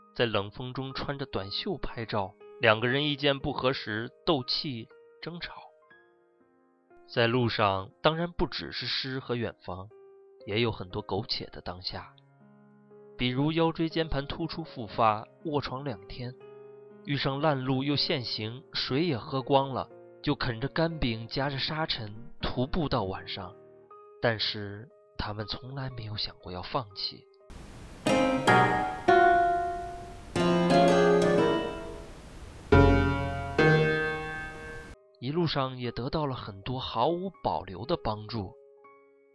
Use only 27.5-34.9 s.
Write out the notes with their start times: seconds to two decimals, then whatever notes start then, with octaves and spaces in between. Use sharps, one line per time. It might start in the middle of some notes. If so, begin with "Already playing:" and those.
28.07 C#3 C4 D#4
28.47 B2 F#3 G3 D#4 G#4 A#4 G#5
29.08 F4 F#4
30.36 F3 C4 E4
30.70 G#3 A3 C#4 F5 G#5
30.88 D4 G#4 C#5 G5
31.22 G#2 D#3 D5
31.38 E4 A#4
32.72 F1 C#3
33.58 D#3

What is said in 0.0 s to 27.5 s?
在冷风中穿着短袖拍照，两个人意见不合时斗气争吵。在路上，当然不只是诗和远方，也有很多苟且的当下，比如腰椎间盘突出复发，卧床两天，遇上烂路又限行，水也喝光了，就啃着干饼夹着沙尘徒步到晚上。但是他们从来没有想过要放弃。